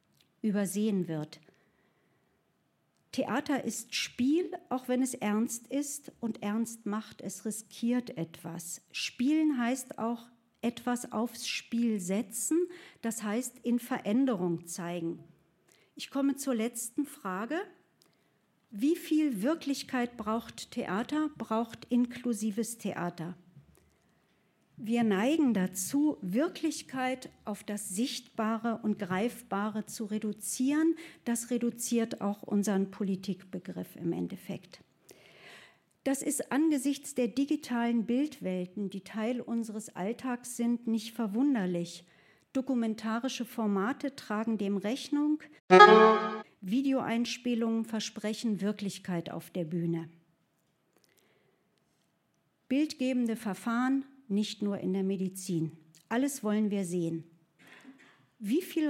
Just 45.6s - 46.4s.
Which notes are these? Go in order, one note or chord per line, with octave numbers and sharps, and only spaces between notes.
F#3
G#4
A3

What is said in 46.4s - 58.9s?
Videoeinspielungen versprechen Wirklichkeit auf der Bühne. Bildgebende Verfahren, nicht nur in der Medizin. Alles wollen wir sehen. Wie viel